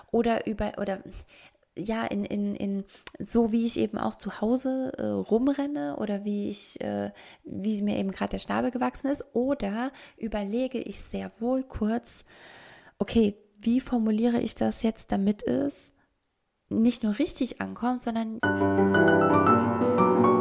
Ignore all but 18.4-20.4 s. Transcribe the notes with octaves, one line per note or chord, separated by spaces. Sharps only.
G2 F#6
G2
G3
E3 F#6
F#6
G2
E6
G2 D6
A#2 E6
A#2
B3
F#3 D6
A#2
C#6